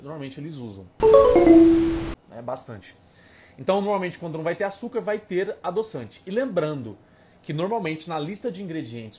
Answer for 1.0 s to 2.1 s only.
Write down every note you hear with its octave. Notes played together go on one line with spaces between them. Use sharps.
A4
C#5
B4
F4
E4